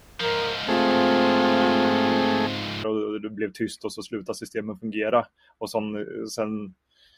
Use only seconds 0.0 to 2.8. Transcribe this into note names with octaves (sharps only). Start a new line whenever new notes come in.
G#2 F3 A#4
A3 C4 F4 G#4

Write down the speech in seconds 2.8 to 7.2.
och det blev tyst och så slutade systemen fungera. Och som, sen,